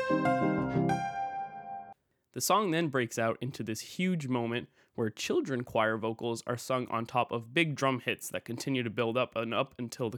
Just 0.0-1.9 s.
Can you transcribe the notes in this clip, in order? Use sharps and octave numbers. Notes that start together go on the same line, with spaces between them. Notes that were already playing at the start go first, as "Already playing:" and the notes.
Already playing: C5
D#3 G3 C4 D#4
C3 F5
D#3 G3 C4 D#4
C2
C3 E3 G3
G5